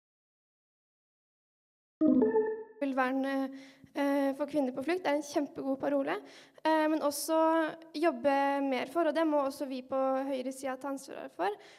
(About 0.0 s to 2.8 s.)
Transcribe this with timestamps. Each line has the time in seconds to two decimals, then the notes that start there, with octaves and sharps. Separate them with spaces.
2.01 D#4
2.08 C4
2.15 B3
2.22 A4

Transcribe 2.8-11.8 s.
vern for kvinner på flukt er en kjempegod parole. Men også jobbe mer for, og det må også vi på høyresida ta ansvaret for,